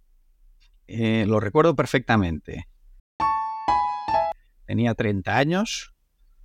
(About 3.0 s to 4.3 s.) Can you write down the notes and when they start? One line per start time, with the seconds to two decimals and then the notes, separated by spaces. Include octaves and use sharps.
3.20 A5 C#6
3.68 G#5 B5
4.08 A5
4.14 E5 G#5